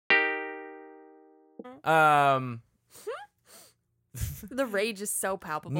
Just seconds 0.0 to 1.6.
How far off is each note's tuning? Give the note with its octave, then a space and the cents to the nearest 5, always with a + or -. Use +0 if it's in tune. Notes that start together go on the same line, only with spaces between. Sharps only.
D#4 +0 G4 +0 A#4 +0